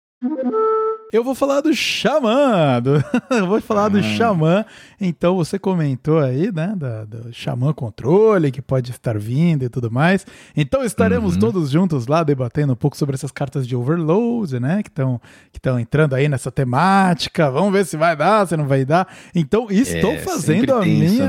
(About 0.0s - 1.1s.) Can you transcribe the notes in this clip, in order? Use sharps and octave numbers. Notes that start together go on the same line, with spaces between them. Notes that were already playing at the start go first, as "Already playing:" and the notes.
B3
D#4
C5
B3
A4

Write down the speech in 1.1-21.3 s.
Eu vou falar do Xamã. Do... Eu vou falar ah. do Xamã. Então, você comentou aí, né, do, do Xamã Controle, que pode estar vindo e tudo mais. Então, estaremos uhum. todos juntos lá debatendo um pouco sobre essas cartas de Overload, né, que estão que entrando aí nessa temática. Vamos ver se vai dar, se não vai dar. Então, estou é, fazendo a minha...